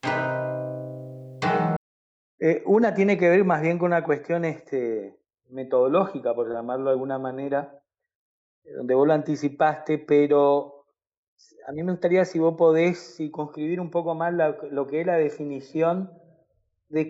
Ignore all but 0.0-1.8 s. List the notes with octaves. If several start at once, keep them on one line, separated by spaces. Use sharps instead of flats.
C3 D#4 B4
D#3 E3 F#3 G#3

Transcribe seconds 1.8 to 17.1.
Eh, una tiene que ver más bien con una cuestión este, metodológica, por llamarlo de alguna manera, donde vos lo anticipaste, pero a mí me gustaría si vos podés circunscribir un poco más lo que es la definición de